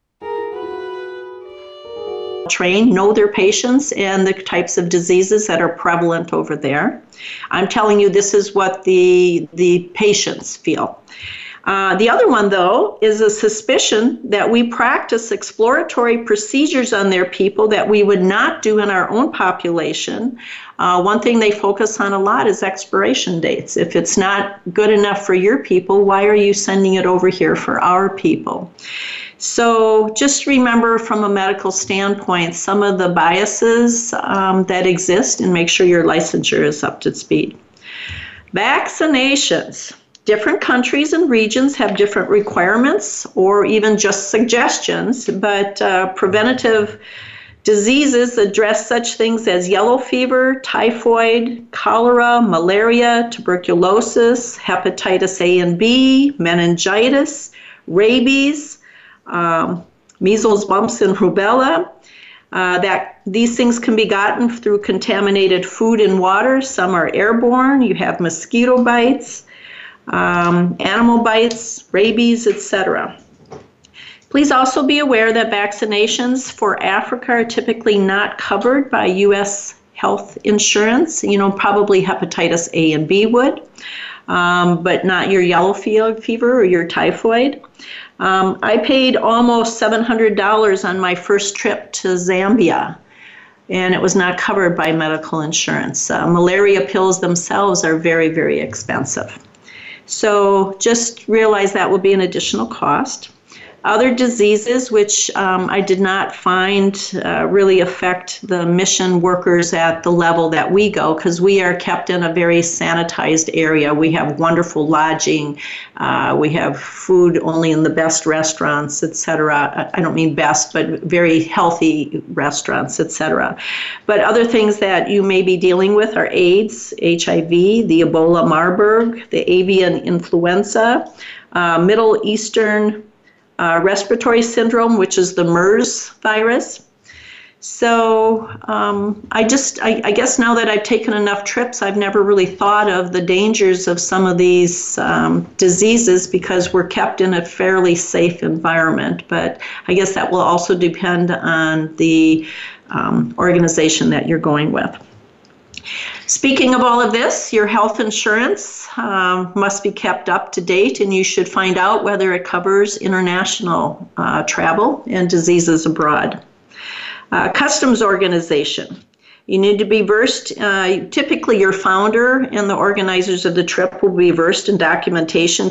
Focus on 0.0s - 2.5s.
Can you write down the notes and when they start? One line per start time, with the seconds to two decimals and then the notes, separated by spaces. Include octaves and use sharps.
0.22 G#4 A#4
0.37 F4
0.52 F#4 B4
0.62 F4
0.68 F#4
1.45 D5
1.85 A#4
1.96 G#4
2.07 F#4
2.27 F#4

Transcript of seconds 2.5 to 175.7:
trained know their patients and the types of diseases that are prevalent over there. I'm telling you, this is what the, the patients feel. Uh, the other one, though, is a suspicion that we practice exploratory procedures on their people that we would not do in our own population. Uh, one thing they focus on a lot is expiration dates. If it's not good enough for your people, why are you sending it over here for our people? So just remember from a medical standpoint some of the biases um, that exist and make sure your licensure is up to speed. Vaccinations. Different countries and regions have different requirements or even just suggestions, but uh, preventative diseases address such things as yellow fever, typhoid, cholera, malaria, tuberculosis, hepatitis A and B, meningitis, rabies, um, measles, mumps, and rubella. Uh, that these things can be gotten through contaminated food and water. Some are airborne. You have mosquito bites um, animal bites, rabies, etc. Please also be aware that vaccinations for Africa are typically not covered by U.S. health insurance. You know, probably hepatitis A and B would, um, but not your yellow fever or your typhoid. Um, I paid almost $700 on my first trip to Zambia and it was not covered by medical insurance. Uh, malaria pills themselves are very, very expensive. So just realize that will be an additional cost. Other diseases, which um, I did not find uh, really affect the mission workers at the level that we go, because we are kept in a very sanitized area. We have wonderful lodging, uh, we have food only in the best restaurants, etc. I don't mean best, but very healthy restaurants, etc. But other things that you may be dealing with are AIDS, HIV, the Ebola Marburg, the avian influenza, uh, Middle Eastern uh, respiratory syndrome, which is the MERS virus. So um, I just, I, I, guess now that I've taken enough trips, I've never really thought of the dangers of some of these um, diseases because we're kept in a fairly safe environment. But I guess that will also depend on the um, organization that you're going with. Speaking of all of this, your health insurance um, must be kept up to date, and you should find out whether it covers international uh, travel and diseases abroad. Uh, customs organization. You need to be versed. Uh, typically, your founder and the organizers of the trip will be versed in documentation